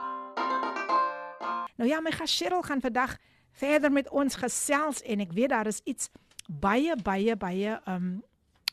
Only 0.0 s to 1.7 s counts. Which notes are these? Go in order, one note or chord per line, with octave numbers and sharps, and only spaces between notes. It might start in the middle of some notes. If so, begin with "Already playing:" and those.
Already playing: G3 C4 F4
G3 C4 F4 A#4
C5
A#4
G4
F3 D4 F4 C5
F3 A#3 F4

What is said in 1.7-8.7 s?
Nou ja, my gas Cheryl gaan vandag verder met ons gesels en ek weet daar is iets baie baie baie um